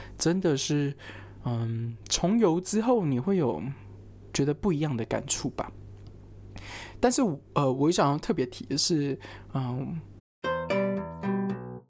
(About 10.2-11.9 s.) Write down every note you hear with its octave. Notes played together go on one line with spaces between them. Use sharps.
E2 C5
B2 G3 D5
E2
B2 G3
B1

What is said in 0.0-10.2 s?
真的是嗯，重游之后你会有觉得不一样的感触吧。但是，呃，我想要特别提的是，嗯，